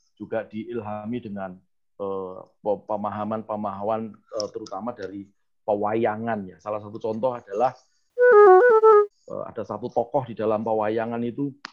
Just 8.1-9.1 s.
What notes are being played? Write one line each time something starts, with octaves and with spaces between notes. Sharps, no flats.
B4
G#4
F#4
B4
A4
A4
G#4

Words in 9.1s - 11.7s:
ada satu tokoh di dalam pewayangan itu